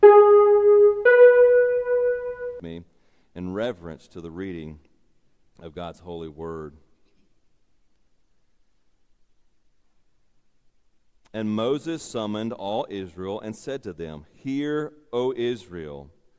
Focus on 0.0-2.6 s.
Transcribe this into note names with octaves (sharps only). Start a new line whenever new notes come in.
G#4
B4